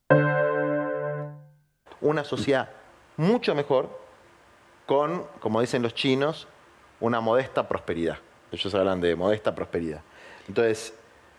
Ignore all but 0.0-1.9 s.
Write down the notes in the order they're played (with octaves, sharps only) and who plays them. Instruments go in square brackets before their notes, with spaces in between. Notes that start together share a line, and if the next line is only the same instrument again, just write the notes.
[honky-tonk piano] D3 C5